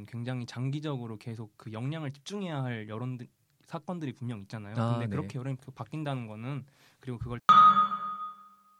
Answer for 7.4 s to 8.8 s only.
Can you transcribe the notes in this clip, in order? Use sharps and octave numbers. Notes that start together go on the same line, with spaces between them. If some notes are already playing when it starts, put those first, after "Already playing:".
D#6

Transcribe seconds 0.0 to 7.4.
굉장히 장기적으로 계속 그 역량을 집중해야 할 여론들 사건들이 분명 있잖아요. 아, 근데 네. 그렇게 여론이 바뀐다는 거는 그리고 그걸